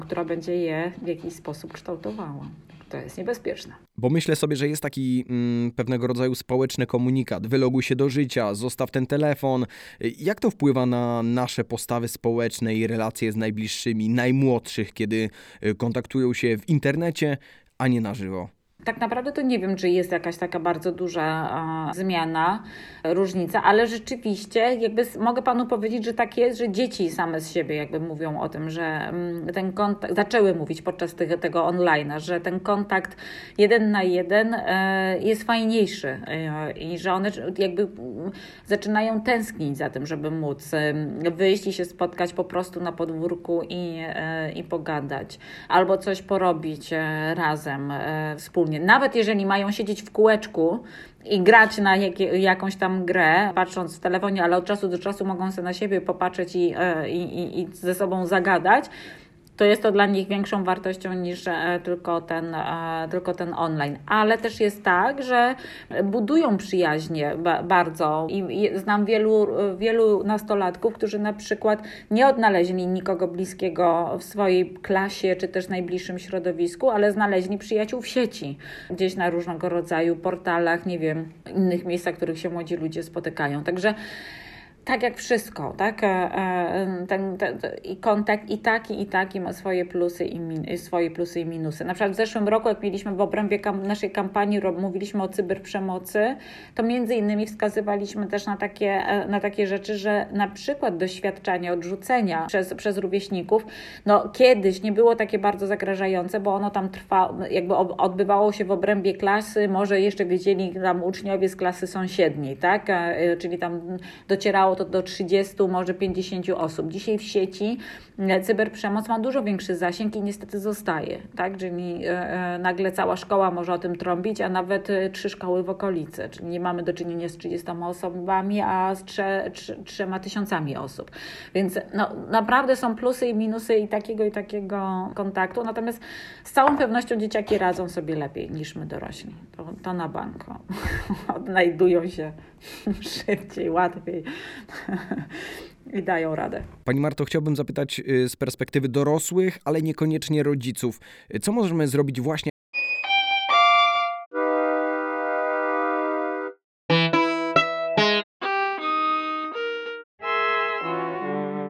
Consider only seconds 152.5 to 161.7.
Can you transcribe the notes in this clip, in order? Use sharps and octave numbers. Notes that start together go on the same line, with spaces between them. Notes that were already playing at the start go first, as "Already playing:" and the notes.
D#7
G5
F5 D6
D#4 G4 B4 F5
E3
E4
E5
G#3
G4
D#4 D#6
A#4
G#4 A#4 E5 G#5 C6 E6
E3 C#4 F4 F#4
D3 G3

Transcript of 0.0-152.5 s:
która będzie je w jakiś sposób kształtowała to jest niebezpieczne. Bo myślę sobie, że jest taki mm, pewnego rodzaju społeczny komunikat. Wyloguj się do życia, zostaw ten telefon. Jak to wpływa na nasze postawy społeczne i relacje z najbliższymi, najmłodszych, kiedy y, kontaktują się w internecie, a nie na żywo? Tak naprawdę to nie wiem, czy jest jakaś taka bardzo duża zmiana, różnica, ale rzeczywiście jakby mogę panu powiedzieć, że tak jest, że dzieci same z siebie jakby mówią o tym, że mm, ten kontakt, zaczęły mówić podczas tego, tego online'a, że ten kontakt jeden na jeden e, jest fajniejszy e, i że one jakby mm, zaczynają tęsknić za tym, żeby móc wyjść i się spotkać po prostu na podwórku i, e, i pogadać, albo coś porobić razem, wspólnie nawet jeżeli mają siedzieć w kółeczku i grać na jak, jakąś tam grę, patrząc w telefonie, ale od czasu do czasu mogą sobie na siebie popatrzeć i, e, i, i, i ze sobą zagadać, to jest to dla nich większą wartością niż e, tylko ten, e, tylko ten online. Ale też jest tak, że budują przyjaźnie bardzo i znam wielu, wielu nastolatków, którzy na przykład nie odnaleźli nikogo bliskiego w swojej klasie czy też najbliższym środowisku, ale znaleźli przyjaciół w sieci, gdzieś na różnego rodzaju portalach, nie wiem, innych miejscach, w których się młodzi ludzie spotykają. Także tak jak wszystko, tak? E, e, ten, ten, i kontakt i taki, i taki ma swoje plusy i min, swoje plusy i minusy. Na przykład w zeszłym roku, jak mieliśmy w obrębie kam, naszej kampanii, mówiliśmy o cyberprzemocy, to między innymi wskazywaliśmy też na takie, e, na takie rzeczy, że na przykład doświadczenie odrzucenia przez, przez rówieśników, no kiedyś nie było takie bardzo zagrażające, bo ono tam trwa, jakby odbywało się w obrębie klasy, może jeszcze widzieli tam uczniowie z klasy sąsiedniej, tak? Czyli tam docierało to do 30, może 50 osób. Dzisiaj w sieci e, cyberprzemoc ma dużo większy zasięg i niestety zostaje, tak? Czyli e, e, nagle cała szkoła może o tym trąbić, a nawet trzy szkoły w okolicy. Czyli nie mamy do czynienia z 30 osobami, a z trze, trze, trzema tysiącami osób. Więc no, naprawdę są plusy i minusy i takiego i takiego kontaktu, natomiast z całą pewnością dzieciaki radzą sobie lepiej niż my dorośli. To, to na banko. Odnajdują się szybciej, łatwiej i dają radę. Pani Marto, chciałbym zapytać y, z perspektywy dorosłych, ale niekoniecznie rodziców. Co możemy zrobić właśnie